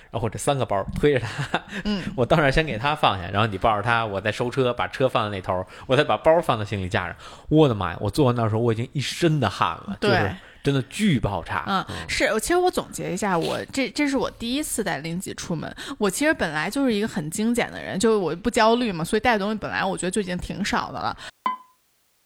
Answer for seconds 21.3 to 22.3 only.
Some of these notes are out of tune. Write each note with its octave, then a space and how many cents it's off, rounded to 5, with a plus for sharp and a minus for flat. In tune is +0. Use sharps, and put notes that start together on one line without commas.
B5 +45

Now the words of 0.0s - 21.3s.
然后这三个包推着他，嗯， 我到那儿先给他放下，然后你抱着他，我再收车，把车放在那头，我再把包放在行李架上。我的妈呀！我坐在那时候我已经一身的汗了，对。真的巨爆炸。嗯，是我其实我总结一下，我这这是我第一次带零几出门。我其实本来就是一个很精简的人，就我不焦虑嘛，所以带的东西本来我觉得就已经挺少的了。